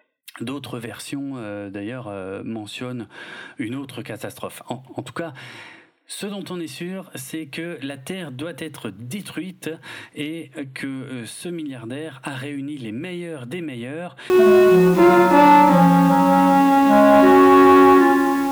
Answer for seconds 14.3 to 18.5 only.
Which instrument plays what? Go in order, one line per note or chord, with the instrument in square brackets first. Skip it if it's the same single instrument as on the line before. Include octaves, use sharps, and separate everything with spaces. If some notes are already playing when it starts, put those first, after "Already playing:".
Already playing: [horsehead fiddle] F#4
[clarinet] A3
G#3
F3
[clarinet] F#3 [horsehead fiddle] F4
[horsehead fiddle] D4
[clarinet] F3 [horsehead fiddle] C#4
[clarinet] F#3
G#3
F#4
F4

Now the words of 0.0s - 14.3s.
D'autres versions, euh, d'ailleurs, mentionnent une autre catastrophe. en tout cas, ce dont on est sûr, c'est que la Terre doit être détruite et que euh, ce milliardaire a réuni les meilleurs des meilleurs